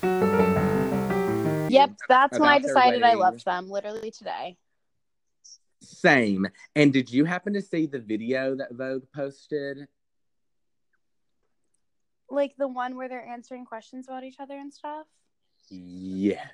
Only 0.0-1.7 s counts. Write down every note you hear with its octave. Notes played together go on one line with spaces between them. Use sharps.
F#3 F#4
G2 A4
A#4
F#2 A4
G1
C3
C2
F#3 G4
A2
D#3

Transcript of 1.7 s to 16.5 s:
Yep, that's when I decided I loved them. Literally today. Same. And did you happen to see the video that Vogue posted? Like the one where they're answering questions about each other and stuff. Yes.